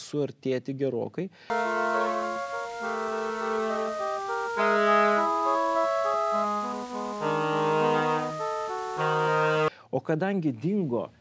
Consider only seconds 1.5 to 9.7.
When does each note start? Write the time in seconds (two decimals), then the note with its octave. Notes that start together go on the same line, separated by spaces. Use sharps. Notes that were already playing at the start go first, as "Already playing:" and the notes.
Already playing: A3 A#4 F5
1.65 F4
1.94 C#5
2.23 F5
2.53 A#4
2.82 A3 G4
3.11 A#4
3.41 G4
3.70 D#5
3.99 G4
4.28 A#4
4.58 G#3 E5
4.87 G#4
5.17 E4
5.46 C#5
5.75 E5
6.04 G#4
6.33 G#3
6.63 B3
6.93 G#3
7.21 D#3 D4
7.52 G#3
7.80 B3
8.10 D#5
8.39 A4
8.69 F#4
8.98 D#3 C5
9.27 D#5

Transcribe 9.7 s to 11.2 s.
o kadangi dingo